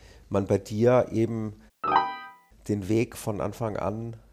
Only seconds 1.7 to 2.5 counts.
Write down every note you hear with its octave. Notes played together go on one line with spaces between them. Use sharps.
G5 B5 D#6 E6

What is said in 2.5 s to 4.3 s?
den Weg von Anfang an